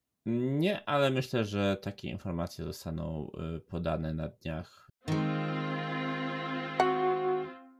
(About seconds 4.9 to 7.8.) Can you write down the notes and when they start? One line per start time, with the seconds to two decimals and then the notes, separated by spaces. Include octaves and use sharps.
5.08 D#3 G#3 C4 F4
6.80 F#4 F#5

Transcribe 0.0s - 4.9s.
Nie, ale myślę, że takie informacje zostaną y, podane na dniach.